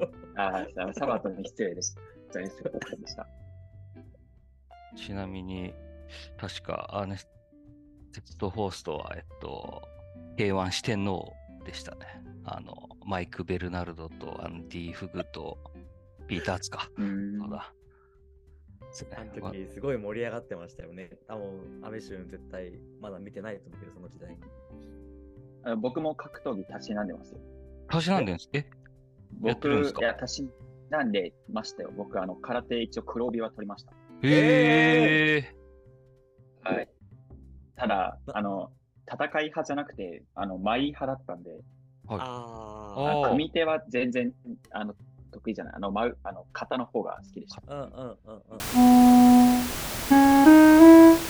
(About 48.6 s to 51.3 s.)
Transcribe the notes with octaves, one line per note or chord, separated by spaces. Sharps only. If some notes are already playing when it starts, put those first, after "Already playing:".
B3
C#4
D#4
E4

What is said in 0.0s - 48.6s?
ああ、ササバットに失礼でした。失礼でした。ちなみに、確かアーネストホーストは、えっと、K1 四天王 でしたね。あの、マイク・ベルナルドとアンディ・フグとピーターツか。うーんそうだ。ですねあの時、すごい盛り上がってましたよね。多分、安倍晋絶対まだ見てないと思うけど、その時代に。僕も格闘技たしなんでますよ。たしなんでんすえやって僕、るんですか？いや、たしなんでましたよ。僕、あの、空手一応黒帯は取りました。へえはい。ただ、あの、戦い派じゃなくて、あの、舞派だったんで、はいああー組手は全然、あの、得意じゃない？あの、舞う、あの、型の方が好きでした。あ。うんうんうん